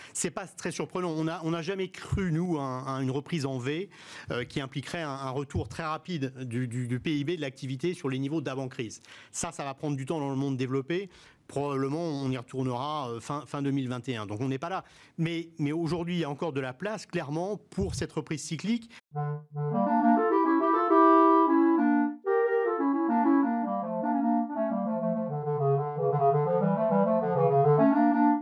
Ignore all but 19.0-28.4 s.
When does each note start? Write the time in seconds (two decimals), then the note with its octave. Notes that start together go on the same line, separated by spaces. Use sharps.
19.13 D3
19.52 D3
19.72 G3 A#3
19.86 A#3 D4
20.02 A#3 D4
20.15 F4 A4
20.31 E4 G4
20.45 C#4 E4
20.60 E4 G4
20.74 F4 A4
20.89 E4 G4
21.47 C#4 E4
21.77 A#3 D4
22.26 G4 A#4
22.46 G4 A#4
22.65 F4 A4
22.79 C#4 E4
22.94 C#4 E4
23.09 A#3 D4
23.24 C#4 E4
23.43 A#3 D4
23.63 G3 A#3
23.82 F3 A3
24.02 A#3 D4
24.12 C#4
24.21 A#3 D4
24.49 D4
24.56 A3 C#4
24.70 G3 A#3
24.85 F3 A3
24.99 F3 A3
25.15 F3 A3
25.28 D3
25.44 D3
25.58 C#3
25.77 D3
25.97 C#3 E3
26.11 D3
26.18 C#3
26.31 D3
26.46 D3 F3
26.61 E3 G3
26.76 F3 A3
26.90 E3 G3
27.05 F3 A3
27.19 D3 F3
27.34 C#3 E3
27.49 C#3
27.64 D3
27.78 A3 C#4
27.93 A#3 D4
28.12 A#3 D4